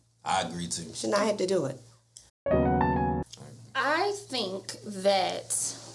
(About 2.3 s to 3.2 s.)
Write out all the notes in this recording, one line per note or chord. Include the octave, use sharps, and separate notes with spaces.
C#5
D#2 C#3 F#3 B3 D#5
F#5
A5
G#5